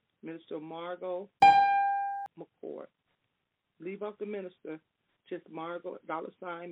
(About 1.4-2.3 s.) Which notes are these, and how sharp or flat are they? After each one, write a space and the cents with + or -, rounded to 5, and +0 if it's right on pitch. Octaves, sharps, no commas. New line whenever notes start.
G5 +30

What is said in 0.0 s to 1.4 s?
Minister Margo